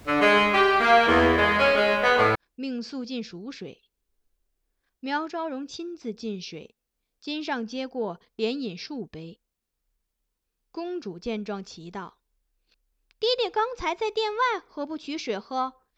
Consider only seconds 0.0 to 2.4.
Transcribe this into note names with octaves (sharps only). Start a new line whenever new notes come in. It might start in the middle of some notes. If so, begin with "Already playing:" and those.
D3
G#3
G4
A#3
E2
G#3
C#4
G#3
B3
A2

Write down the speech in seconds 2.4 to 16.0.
命速进蜀水。苗昭荣亲自进水，金上接过，连饮数杯。公主见状，奇道：“爹爹刚才在殿外，何不取水喝，